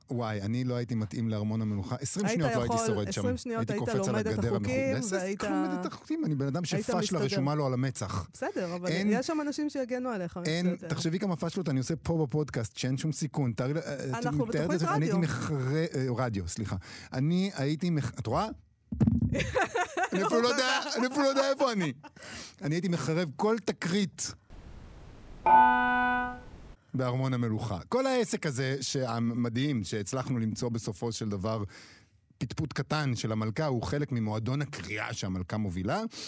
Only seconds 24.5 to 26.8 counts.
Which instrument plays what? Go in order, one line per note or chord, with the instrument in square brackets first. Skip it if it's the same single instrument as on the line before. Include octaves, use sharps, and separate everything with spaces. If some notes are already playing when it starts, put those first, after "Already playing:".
[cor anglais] B3 [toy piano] A5